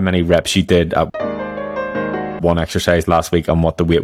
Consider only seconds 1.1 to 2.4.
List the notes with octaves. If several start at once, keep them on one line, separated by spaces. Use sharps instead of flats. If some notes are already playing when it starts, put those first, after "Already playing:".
D#5
D#2 D#3 G#3 D5
C5
C#5
C5
D#2 D#3 G#3 C5
F#4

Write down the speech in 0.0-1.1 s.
many reps you did at